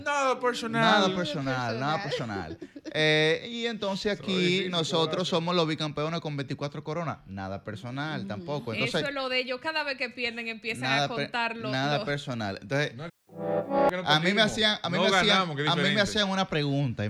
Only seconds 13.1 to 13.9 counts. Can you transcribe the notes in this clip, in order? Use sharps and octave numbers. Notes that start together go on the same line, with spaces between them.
G#2 E3 G3
E3 G3 C#4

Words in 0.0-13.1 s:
Nada personal. Nada personal, nada personal. Eh, y entonces aquí nosotros somos los bicampeones con 24 coronas. Nada personal tampoco. Entonces, Eso es lo de ellos. Cada vez que pierden empiezan a contarlo. Nada personal. Entonces,